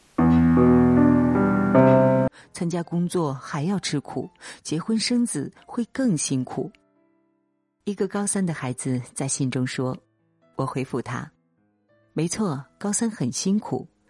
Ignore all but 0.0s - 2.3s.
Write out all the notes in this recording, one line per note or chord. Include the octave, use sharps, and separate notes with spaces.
E2
B2
D4
G3
C3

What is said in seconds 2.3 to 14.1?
参加工作还要吃苦，结婚生子会更辛苦。一个高三的孩子在信中说：“我回复他，没错，高三很辛苦，